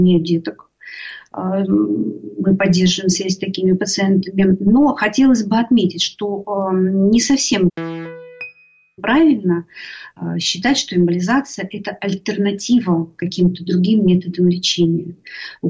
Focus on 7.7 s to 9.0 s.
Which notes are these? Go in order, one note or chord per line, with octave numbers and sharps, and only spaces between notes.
E3
B4
D#7